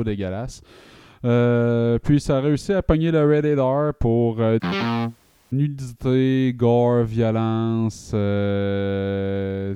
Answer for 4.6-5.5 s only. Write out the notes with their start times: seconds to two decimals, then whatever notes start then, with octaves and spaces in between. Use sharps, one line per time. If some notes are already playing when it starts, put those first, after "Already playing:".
4.63 F2
4.72 G3
4.80 A#2